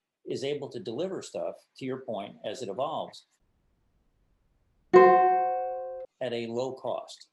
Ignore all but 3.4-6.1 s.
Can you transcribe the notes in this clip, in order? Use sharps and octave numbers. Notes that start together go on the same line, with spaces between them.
F#4 C5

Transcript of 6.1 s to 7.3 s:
at a low cost.